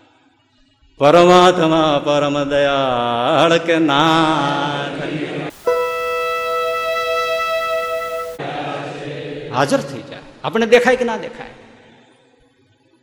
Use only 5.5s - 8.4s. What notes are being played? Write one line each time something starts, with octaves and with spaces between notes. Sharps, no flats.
B4 E5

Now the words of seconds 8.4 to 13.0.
હાજર થઈ જાય. આપણે દેખાય કે ના દેખાય?